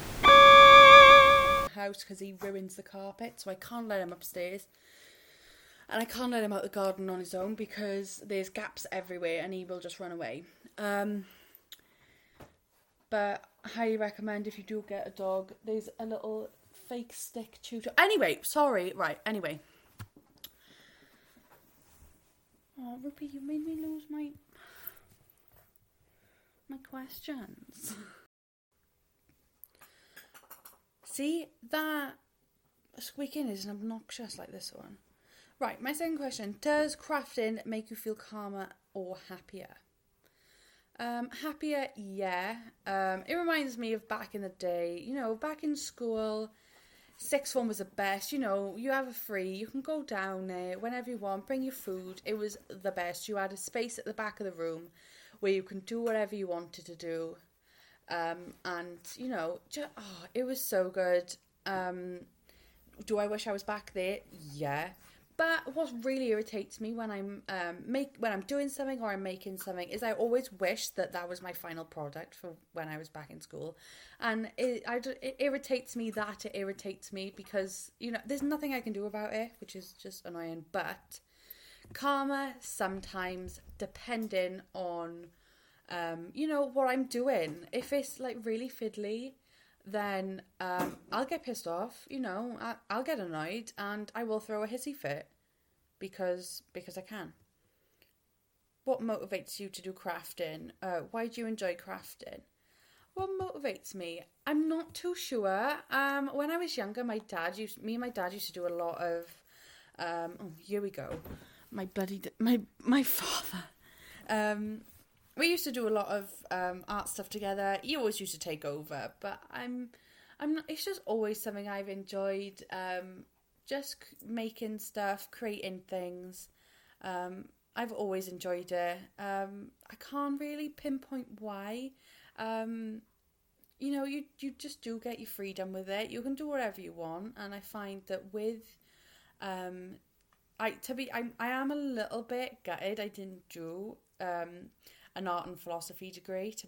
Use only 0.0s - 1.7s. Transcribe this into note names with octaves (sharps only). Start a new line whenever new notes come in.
C#5 D6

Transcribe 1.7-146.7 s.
house because he ruins the carpet. So I can't let him upstairs. And I can't let him out the garden on his own because there's gaps everywhere and he will just run away. Um, but I highly recommend if you do get a dog. There's a little fake stick tutor. Anyway, sorry. Right. Anyway. Oh, Ruby, you made me lose my my questions. See that squeaking is obnoxious like this one. Right, my second question: Does crafting make you feel calmer or happier? Um, happier, yeah. Um, it reminds me of back in the day, you know, back in school, sixth form was the best. You know, you have a free, you can go down there whenever you want, bring your food. It was the best. You had a space at the back of the room where you can do whatever you wanted to do. Um, and, you know, just, oh, it was so good. Um, do I wish I was back there? Yeah. But what really irritates me when I'm um, make when I'm doing something or I'm making something is I always wish that that was my final product for when I was back in school, and it I it irritates me that it irritates me because you know there's nothing I can do about it, which is just annoying. But calmer sometimes depending on um, you know what I'm doing. If it's like really fiddly, then um, I'll get pissed off. You know, I, I'll get annoyed, and I will throw a hissy fit because because I can. What motivates you to do crafting? Uh, why do you enjoy crafting? What motivates me? I'm not too sure. Um, when I was younger, my dad used me and my dad used to do a lot of. Um, oh, here we go. My bloody my my father. Um, we used to do a lot of um, art stuff together. He always used to take over, but I'm, I'm. Not, it's just always something I've enjoyed. Um, just making stuff, creating things. Um, I've always enjoyed it. Um, I can't really pinpoint why. Um, you know, you you just do get your freedom with it. You can do whatever you want, and I find that with, um, I to be I I am a little bit gutted. I didn't do um an art and philosophy degree, to